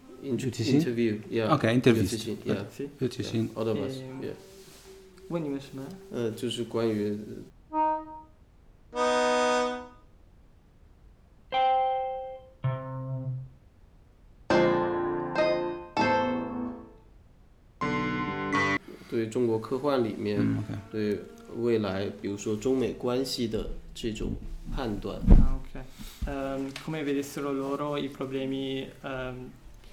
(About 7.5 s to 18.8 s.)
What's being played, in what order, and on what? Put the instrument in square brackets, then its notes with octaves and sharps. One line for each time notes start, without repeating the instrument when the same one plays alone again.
[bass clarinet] D#4
[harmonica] B3 D#4
[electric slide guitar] C5 G5
C3
[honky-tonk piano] F2 A#2 D3 [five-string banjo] G#3 C5 D5
[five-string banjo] C5 D#5
[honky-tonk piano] A1 E2 [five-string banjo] A4 C5
[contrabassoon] B1 [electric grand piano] D3 C6
[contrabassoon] G2
[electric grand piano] G2 C#6 B6 [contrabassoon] D3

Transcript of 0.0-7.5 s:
Inter- Cixin? interview，yeah， OK intervista 刘慈欣，yeah， Sì. 刘慈欣 all of us，嗯 yeah。问你们什么？呃，就是关于呃